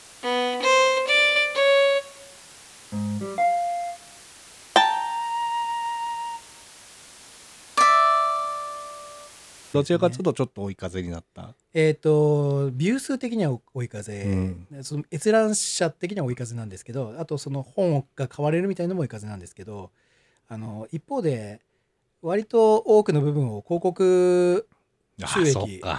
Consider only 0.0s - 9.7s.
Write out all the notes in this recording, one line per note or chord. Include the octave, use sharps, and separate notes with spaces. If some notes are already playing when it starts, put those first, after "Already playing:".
B3
C5
D5
C#5
G#2
G3
F5
G5 A5 A#5
D5 E5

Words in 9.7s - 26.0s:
どちらかというとちょっと追い風になった。えっ、と、ビュー数的には追い風、うん。その閲覧者的には追い風なんですけど、あとその本が買われるみたいなのも追い風なんですけど、あの、一方で、割と多くの部分を広告あ収益